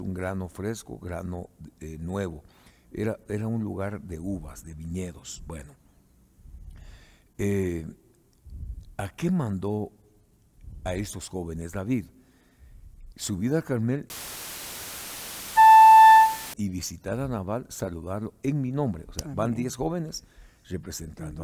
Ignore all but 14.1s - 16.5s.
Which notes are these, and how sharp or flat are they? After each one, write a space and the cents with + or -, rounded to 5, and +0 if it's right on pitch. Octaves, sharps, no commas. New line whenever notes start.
A5 +5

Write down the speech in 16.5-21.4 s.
y visitar a Naval, saludarlo en mi nombre. O sea, van diez jóvenes, representando